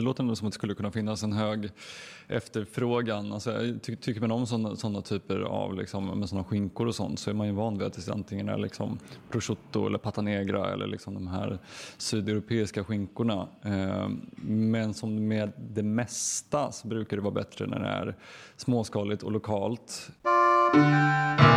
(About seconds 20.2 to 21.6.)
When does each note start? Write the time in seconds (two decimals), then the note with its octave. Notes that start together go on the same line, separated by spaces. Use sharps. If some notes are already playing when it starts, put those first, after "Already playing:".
20.25 F4 D5
20.73 D3 F#5
20.92 G5
21.38 F1 A#2 D5 E5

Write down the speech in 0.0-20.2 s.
Det låter ändå som att det skulle kunna finnas en hög efterfrågan. Alltså, ty tycker man om sådana, typer av liksom, med såna skinkor och sånt så är man ju van vid att det antingen är liksom prosciutto eller pata negra eller liksom de här sydeuropeiska skinkorna. Eh, men som med det mesta så brukar det vara bättre när det är småskaligt och lokalt.